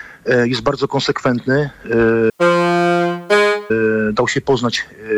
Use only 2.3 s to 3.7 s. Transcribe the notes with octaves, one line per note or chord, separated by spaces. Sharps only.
F3
G#3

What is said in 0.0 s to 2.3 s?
e, jest bardzo konsekwentny, e,